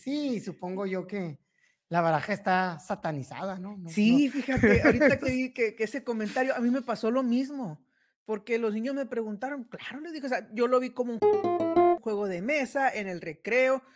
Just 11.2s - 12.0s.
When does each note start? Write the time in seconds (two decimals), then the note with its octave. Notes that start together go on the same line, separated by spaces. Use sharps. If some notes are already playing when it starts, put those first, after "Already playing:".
11.22 G#4
11.33 G4
11.44 F4
11.60 E4
11.76 F4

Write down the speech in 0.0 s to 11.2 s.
sí, supongo yo que la baraja está satanizada, ¿no? sí, fíjate, ahorita que vi que, ese comentario, a mí me pasó lo mismo, porque los niños me preguntaron, claro, les dije, o sea, yo lo vi como un